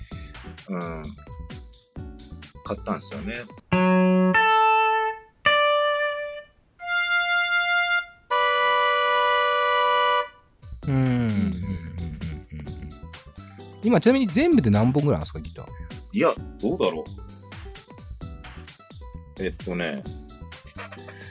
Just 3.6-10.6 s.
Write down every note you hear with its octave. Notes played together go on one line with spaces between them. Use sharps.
F#3
A4
D5
F5
B4 D5 B5